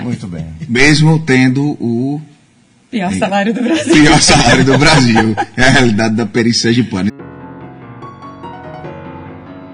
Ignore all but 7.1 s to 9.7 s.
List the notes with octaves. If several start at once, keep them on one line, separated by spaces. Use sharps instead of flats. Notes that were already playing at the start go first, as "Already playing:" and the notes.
Already playing: C#3
F1
F2
C2
A#2
F#1 C#6
F#2 C#6
F1 A#5
F#5
D#2 D#5
F#5
F#1 C#5
F2
G#1
F#2